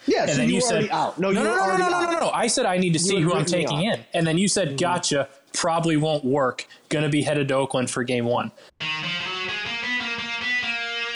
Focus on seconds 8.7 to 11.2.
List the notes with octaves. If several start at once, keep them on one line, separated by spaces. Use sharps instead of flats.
D#3
F3
F3
F#3
G#3
A#3
B3
A#3
A#3
B3
A#3